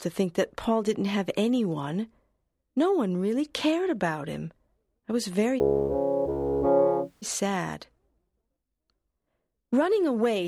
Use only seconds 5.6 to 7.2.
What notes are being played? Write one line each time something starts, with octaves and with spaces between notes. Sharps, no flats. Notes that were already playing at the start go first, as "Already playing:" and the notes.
Already playing: C#2
C#3 F3 C#4
C#2
C#3 F3 C#4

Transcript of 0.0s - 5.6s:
to think that Paul didn't have anyone. No one really cared about him. I was very